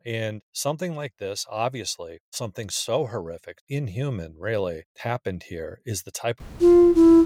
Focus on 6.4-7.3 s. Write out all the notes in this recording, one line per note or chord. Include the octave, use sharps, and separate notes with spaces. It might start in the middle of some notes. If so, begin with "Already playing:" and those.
F4
E4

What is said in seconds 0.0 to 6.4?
And something like this, obviously, something so horrific, inhuman, really, happened here, is the type